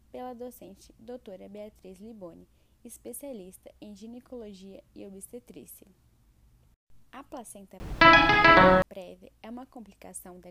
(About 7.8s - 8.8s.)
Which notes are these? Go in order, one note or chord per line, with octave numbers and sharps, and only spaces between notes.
E4
G#5
G#4
E4
F#3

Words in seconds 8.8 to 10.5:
prévia é uma complicação da